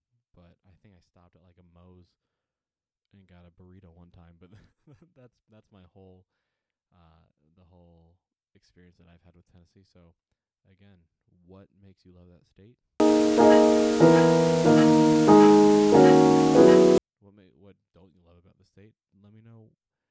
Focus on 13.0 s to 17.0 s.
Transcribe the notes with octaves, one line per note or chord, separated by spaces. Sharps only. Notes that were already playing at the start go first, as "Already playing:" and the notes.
Already playing: A#3 D#4 G#4
A#3 D#4 G#4 D#5
E3 B3 E4 A#4
D#3 A#3 D#4
G#3 D#4 G#4 D#5
D#3 A#3 C#4 F#4 C#5
F#3 B3 E4 G#4 B4